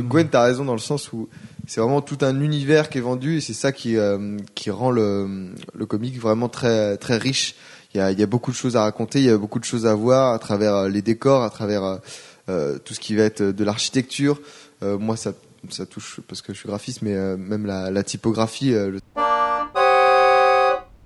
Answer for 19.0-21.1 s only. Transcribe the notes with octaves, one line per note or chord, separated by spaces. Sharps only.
A#3 D4 D5
G4 C5 C#5 F#5 D#6